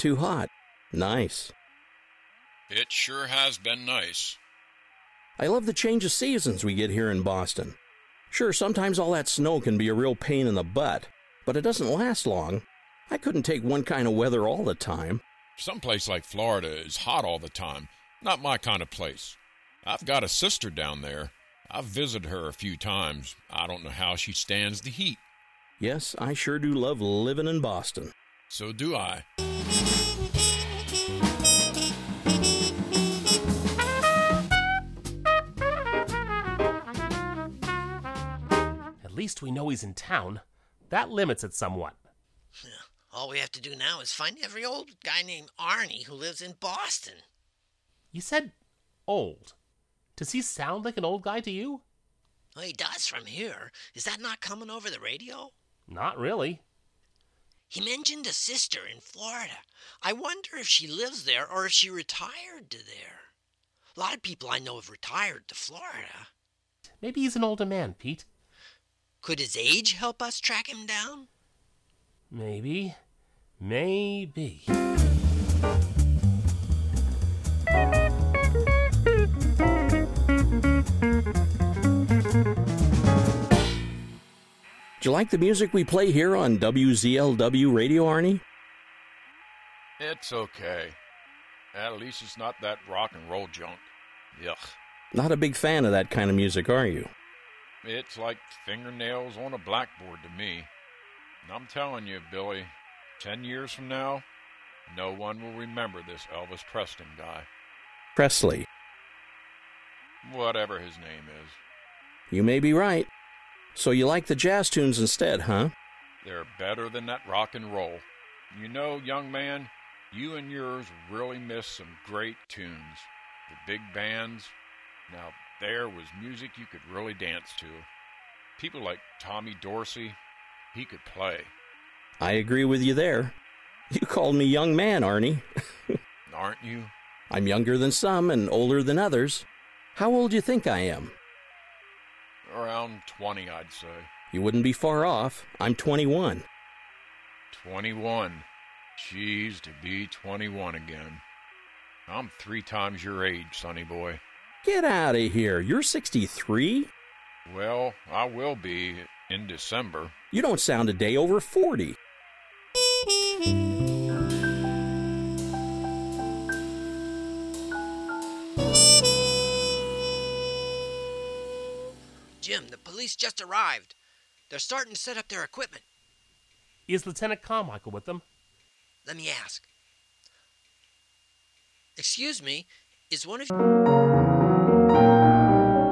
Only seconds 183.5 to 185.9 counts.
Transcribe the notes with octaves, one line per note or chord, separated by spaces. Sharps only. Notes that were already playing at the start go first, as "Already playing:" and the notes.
Already playing: F#3
A#3
C#3 A#5
E2
F#3
A#3
A#5
A#2 G5
B1
G3
C#4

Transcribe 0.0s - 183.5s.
too hot. Nice. It sure has been nice. I love the change of seasons we get here in Boston. Sure, sometimes all that snow can be a real pain in the butt, but it doesn't last long. I couldn't take one kind of weather all the time. Some place like Florida is hot all the time. Not my kind of place. I've got a sister down there. I've visited her a few times. I don't know how she stands the heat. Yes, I sure do love living in Boston. So do I. least we know he's in town. That limits it somewhat. All we have to do now is find every old guy named Arnie who lives in Boston. You said old. Does he sound like an old guy to you? Well, he does from here. Is that not coming over the radio? Not really. He mentioned a sister in Florida. I wonder if she lives there or if she retired to there. A lot of people I know have retired to Florida. Maybe he's an older man, Pete. Could his age help us track him down? Maybe. Maybe. Do you like the music we play here on WZLW Radio, Arnie? It's okay. At least it's not that rock and roll junk. Yuck. Not a big fan of that kind of music, are you? It's like fingernails on a blackboard to me. And I'm telling you, Billy, ten years from now, no one will remember this Elvis Preston guy. Presley. Whatever his name is. You may be right. So you like the jazz tunes instead, huh? They're better than that rock and roll. You know, young man, you and yours really miss some great tunes. The big bands. Now, there was music you could really dance to. People like Tommy Dorsey, he could play. I agree with you there. You called me young man, Arnie. Aren't you? I'm younger than some and older than others. How old do you think I am? Around 20, I'd say. You wouldn't be far off. I'm 21. 21. Jeez, to be 21 again. I'm three times your age, sonny boy. Get out of here. You're 63? Well, I will be in December. You don't sound a day over 40. Jim, the police just arrived. They're starting to set up their equipment. Is Lieutenant Carmichael with them? Let me ask. Excuse me, is one of